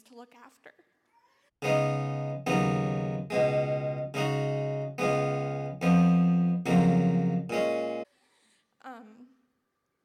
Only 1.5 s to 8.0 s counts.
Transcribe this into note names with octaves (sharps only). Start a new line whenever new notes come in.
C#3 G#3 B3 D#4
D#2 C#3 F#3 B3 D#4
C#2 B2 G#3
C#3 G#3 D#4 F#4
C#2 C#3 G#3 B3
F2 F3 B3
F2 C#3 F#3 A#3
A#2 G#3 C#4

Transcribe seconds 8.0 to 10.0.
Um,